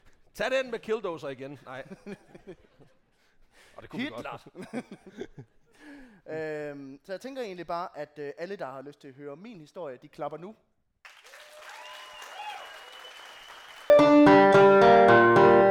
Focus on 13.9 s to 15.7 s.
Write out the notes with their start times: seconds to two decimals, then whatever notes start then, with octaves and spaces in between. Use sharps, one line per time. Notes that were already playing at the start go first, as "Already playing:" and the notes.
Already playing: D5
13.99 D4
14.26 G3
14.54 G3
14.81 A#3
15.08 A#2
15.36 G3